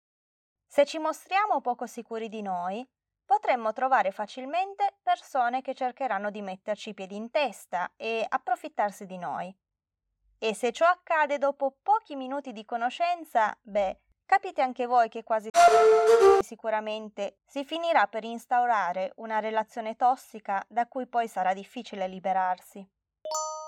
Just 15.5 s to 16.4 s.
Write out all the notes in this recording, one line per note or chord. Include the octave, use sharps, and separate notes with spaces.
F5
A4
A#4
G4